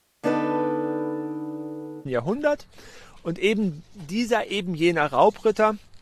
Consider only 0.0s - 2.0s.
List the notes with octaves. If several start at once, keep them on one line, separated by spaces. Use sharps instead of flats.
D3 B3 D4 D#4 A4 B4